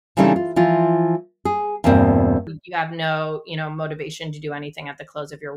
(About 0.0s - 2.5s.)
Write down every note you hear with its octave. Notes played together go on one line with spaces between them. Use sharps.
C#3 E3 G3 A3 C4 D#4
F4
E3 F3 F4
G#4
E2 G2 B2 A#3 C4